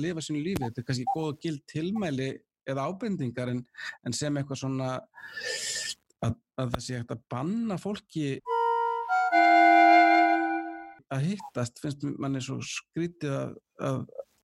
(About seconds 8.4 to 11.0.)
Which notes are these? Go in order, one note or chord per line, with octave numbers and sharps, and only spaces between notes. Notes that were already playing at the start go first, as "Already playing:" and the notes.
A#4 B5
F#5 F6
E4 F5 G5 F#6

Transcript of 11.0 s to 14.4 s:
að hittast finnst manni svo skrítið að, að